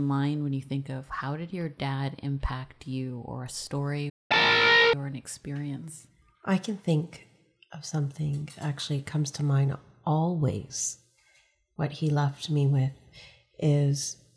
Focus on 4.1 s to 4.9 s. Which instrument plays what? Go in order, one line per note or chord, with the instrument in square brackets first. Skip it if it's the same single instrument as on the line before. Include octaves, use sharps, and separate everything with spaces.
[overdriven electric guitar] A#4 A5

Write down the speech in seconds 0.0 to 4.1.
mind when you think of how did your dad impact you or a story